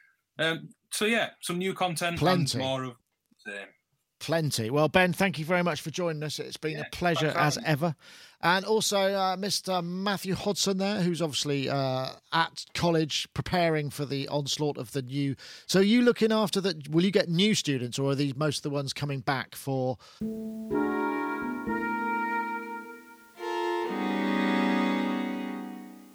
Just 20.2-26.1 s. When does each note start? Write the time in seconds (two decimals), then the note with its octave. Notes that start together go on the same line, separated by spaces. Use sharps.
20.21 A3
20.71 A3 D4 E4 F#4 G#4 A#4
21.42 B3
21.67 A3 E4 A#4
23.37 F4 A4 A#4
23.87 G3 B3 C#4 D#4 F#4 G#4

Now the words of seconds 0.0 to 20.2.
Um, so yeah, some new content Plenty. and more of the same. Plenty. Well, Ben, thank you very much for joining us. It's been yeah, a pleasure as ever. And also, uh, Mr. Matthew Hodson there, who's obviously uh, at college preparing for the onslaught of the new. So, you looking after that? Will you get new students, or are these most of the ones coming back for